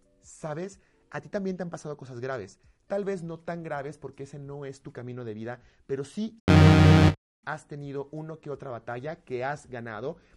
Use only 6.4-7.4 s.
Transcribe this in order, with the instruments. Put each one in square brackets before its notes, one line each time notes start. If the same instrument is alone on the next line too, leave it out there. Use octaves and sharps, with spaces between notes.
[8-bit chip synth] F#2 D#3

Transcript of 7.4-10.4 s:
has tenido uno que otra batalla que has ganado,